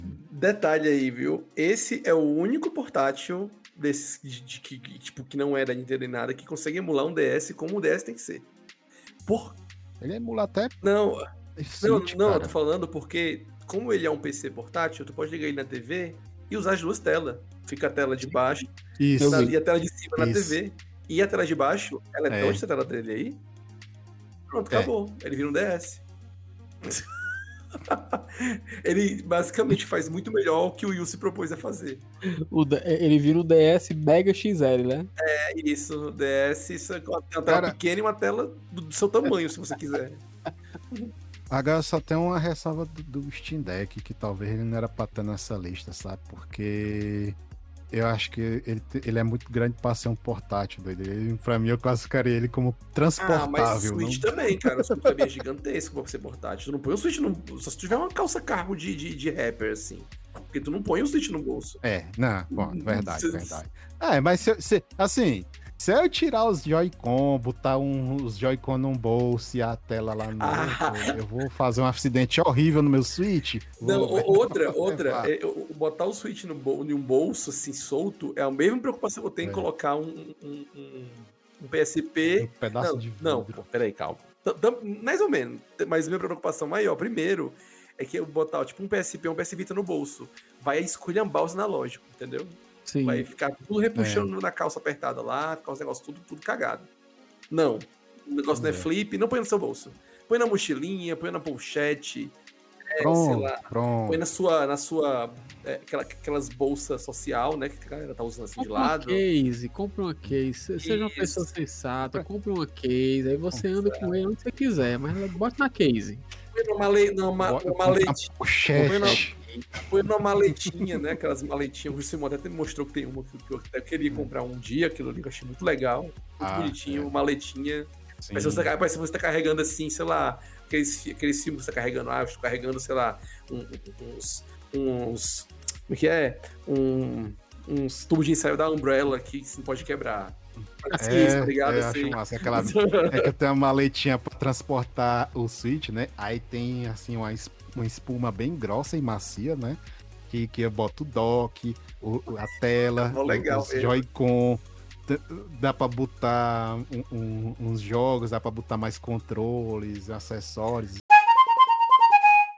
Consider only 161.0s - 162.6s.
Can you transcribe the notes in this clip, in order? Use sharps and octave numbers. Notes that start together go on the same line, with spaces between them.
G#5
A#5
C6
A#5
C6
A#5
A#5
C6
A#5
G#5
G#5